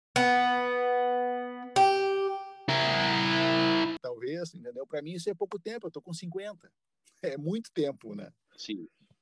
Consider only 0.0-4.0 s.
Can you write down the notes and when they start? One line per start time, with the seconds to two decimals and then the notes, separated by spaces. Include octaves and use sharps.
0.16 B3
1.76 G4
2.69 E4 A#4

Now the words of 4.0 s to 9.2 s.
talvez, entendeu? Para mim isso é pouco tempo, eu tô com 50. É muito tempo, né? Sim.